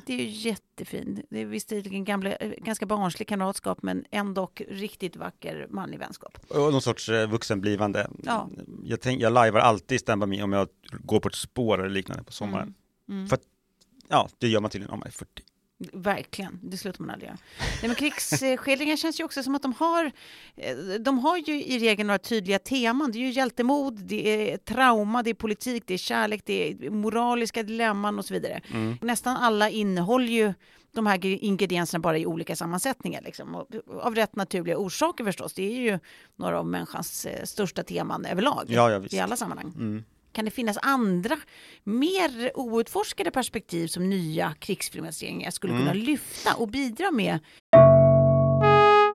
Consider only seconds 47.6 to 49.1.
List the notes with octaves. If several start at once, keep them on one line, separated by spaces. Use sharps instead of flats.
F#1 E5 C#6
G#4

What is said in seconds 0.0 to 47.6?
Det är ju jättefin. Det är visserligen gamla, eh, ganska barnslig kamratskap, men ändå riktigt vacker manlig vänskap. Och någon sorts eh, vuxenblivande. Ja. Jag, tänk, jag lajvar alltid Stand By Me om jag går på ett spår eller liknande på sommaren. Mm. För att, ja, det gör man tydligen om man är 40. Verkligen, det slutar man aldrig göra. Nej, men krigsskildringar känns ju också som att de har, eh, de har ju i regel några tydliga teman. Det är ju hjältemod, det är trauma, det är politik, det är kärlek, det är moraliska dilemman och så vidare. Nästan alla innehåller ju de här ingredienserna bara i olika sammansättningar. Liksom. Och av rätt naturliga orsaker förstås. Det är ju några av människans eh, största teman överlag. Ja, ja. I alla sammanhang. Kan det finnas andra, mer outforskade perspektiv som nya krigsfilmatiseringar skulle kunna lyfta och bidra med